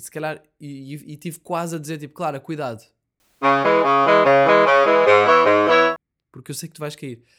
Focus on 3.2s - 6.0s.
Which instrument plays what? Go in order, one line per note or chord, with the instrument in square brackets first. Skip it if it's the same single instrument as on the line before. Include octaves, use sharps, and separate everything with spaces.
[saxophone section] C#3
E3 G#3
C#3
E3 G#3
C#3
E3 G#3
C#3
E3 G#3
G#2
E3 B3 E4 C#5
G#2
E3 B3 E4 C#5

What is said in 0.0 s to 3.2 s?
Se calhar, e, e, e tive quase a dizer tipo, Clara, cuidado.